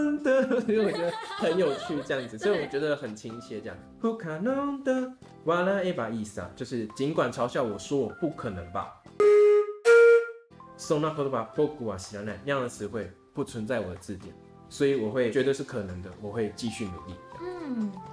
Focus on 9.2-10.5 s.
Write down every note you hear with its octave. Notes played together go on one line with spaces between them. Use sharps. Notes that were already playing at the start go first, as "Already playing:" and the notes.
Already playing: G#4
A#4